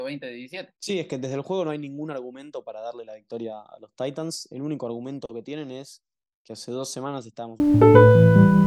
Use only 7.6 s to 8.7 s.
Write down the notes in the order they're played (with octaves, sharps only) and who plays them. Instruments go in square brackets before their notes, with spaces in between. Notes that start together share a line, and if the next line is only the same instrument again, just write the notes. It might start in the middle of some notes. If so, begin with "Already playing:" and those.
Already playing: [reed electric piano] D4
A2
[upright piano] A4
[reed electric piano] A2 [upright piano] B4
[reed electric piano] E3
G3